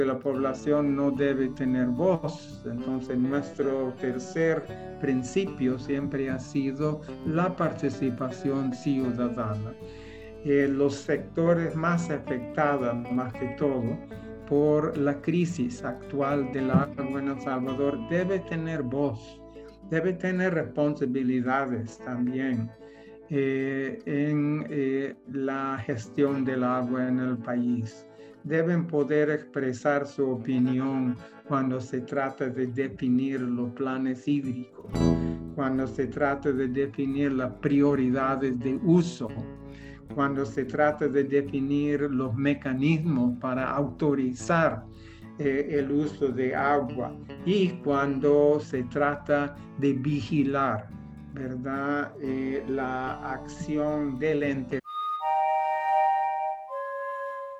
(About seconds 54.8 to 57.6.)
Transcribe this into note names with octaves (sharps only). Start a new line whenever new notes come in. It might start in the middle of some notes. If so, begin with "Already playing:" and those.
D#6
D#5 G5 A#5
C#5 C6